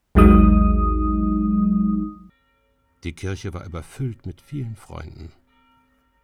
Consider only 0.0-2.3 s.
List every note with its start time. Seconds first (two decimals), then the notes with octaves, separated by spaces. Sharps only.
0.15 A1 D#2 F#3 G#3 D#4 D#6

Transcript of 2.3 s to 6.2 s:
Die Kirche war überfüllt mit vielen Freunden.